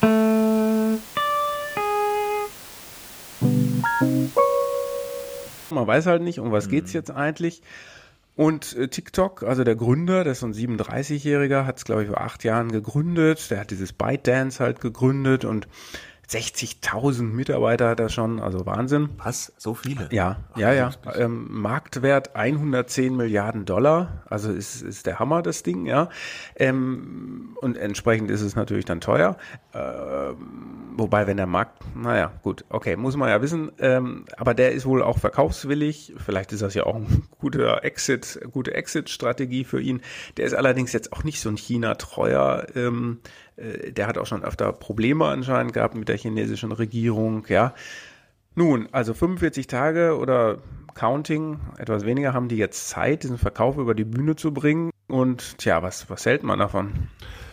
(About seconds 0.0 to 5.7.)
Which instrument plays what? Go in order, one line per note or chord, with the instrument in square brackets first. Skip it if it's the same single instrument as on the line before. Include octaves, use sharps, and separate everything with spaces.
[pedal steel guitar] A3
D5
G#4
[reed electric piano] B2 D3 G3 B3
A#5 F6 G#6
C3 C4 D#4
B4 C#5 C#6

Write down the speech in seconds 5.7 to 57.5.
Man weiß halt nicht, um was mhm. geht's jetzt eigentlich. Und äh, TikTok, also der Gründer, der ist so ein 37-Jähriger, hat es, glaube ich, vor acht Jahren gegründet. Der hat dieses ByteDance halt gegründet und 60.000 Mitarbeiter hat er schon, also Wahnsinn. Was? So viele? Ja, Ach, ja, ja. Ähm, Marktwert 110 Milliarden Dollar, also ist, ist der Hammer, das Ding, ja. Ähm, und entsprechend ist es natürlich dann teuer. Ähm, wobei, wenn der Markt, naja, gut, okay, muss man ja wissen. Ähm, aber der ist wohl auch verkaufswillig. Vielleicht ist das ja auch ein guter Exit, gute Exit-Strategie für ihn. Der ist allerdings jetzt auch nicht so ein China-treuer. Äh, der hat auch schon öfter Probleme anscheinend gehabt mit der chinesischen Regierung, ja. Nun, also 45 Tage oder Counting, etwas weniger haben die jetzt Zeit, diesen Verkauf über die Bühne zu bringen. Und tja, was, was hält man davon?